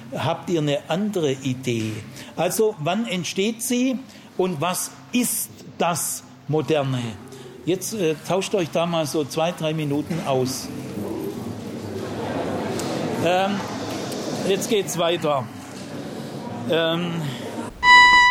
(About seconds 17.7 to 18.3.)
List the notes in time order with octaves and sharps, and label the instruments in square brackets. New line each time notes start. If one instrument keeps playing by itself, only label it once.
[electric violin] B5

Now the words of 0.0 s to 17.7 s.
Habt ihr eine andere Idee? Also wann entsteht sie und was ist das Moderne? Jetzt äh, tauscht euch da mal so zwei, drei Minuten aus. Ähm, jetzt geht's weiter. Ähm,